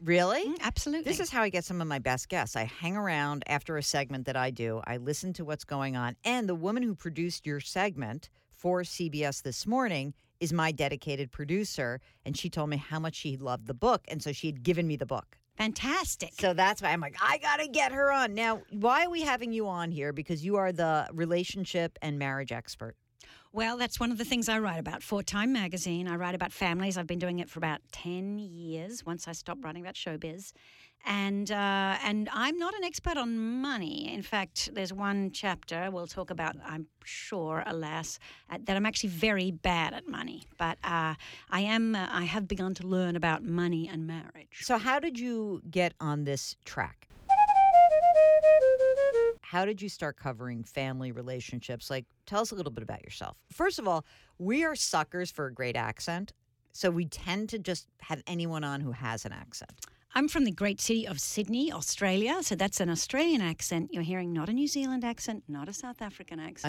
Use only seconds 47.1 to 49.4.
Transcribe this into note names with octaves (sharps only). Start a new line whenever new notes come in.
G5
G#5
G#5
G5
F5
D#5
F5
D#5
D#5
C5
C5
C#5
A#4